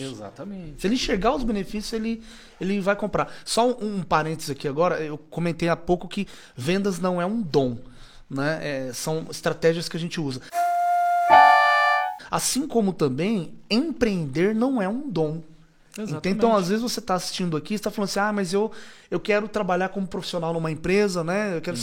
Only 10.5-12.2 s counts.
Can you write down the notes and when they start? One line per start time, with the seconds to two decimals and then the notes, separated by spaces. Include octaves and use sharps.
10.53 F5
11.30 D5 F#5 G#5 A5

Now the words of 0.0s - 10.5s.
Exatamente. Se ele enxergar os benefícios, ele, ele vai comprar. Só um, um parênteses aqui agora, eu comentei há pouco que vendas não é um dom. Né? É, são estratégias que a gente usa.